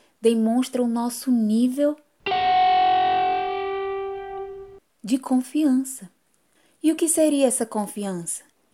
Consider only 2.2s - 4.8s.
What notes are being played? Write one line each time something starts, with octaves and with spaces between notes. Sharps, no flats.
G4 F#5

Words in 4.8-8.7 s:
de confiança. E o que seria essa confiança?